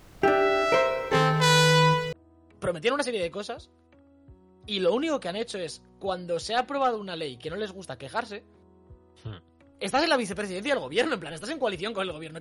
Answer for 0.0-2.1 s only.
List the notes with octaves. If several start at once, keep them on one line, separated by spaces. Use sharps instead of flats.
D4 G4 E5
A#4 C5
D#3 C4 G#4 A4
B4